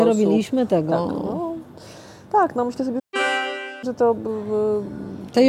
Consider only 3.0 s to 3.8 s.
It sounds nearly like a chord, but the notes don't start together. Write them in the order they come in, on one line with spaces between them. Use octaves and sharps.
G4 C4 D4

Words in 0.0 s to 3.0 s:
nie robiliśmy tego. Tak, no, tak, no myślę sobie,